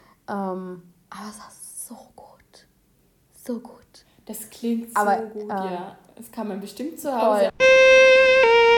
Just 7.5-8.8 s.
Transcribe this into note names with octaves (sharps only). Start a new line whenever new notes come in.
C5
A#4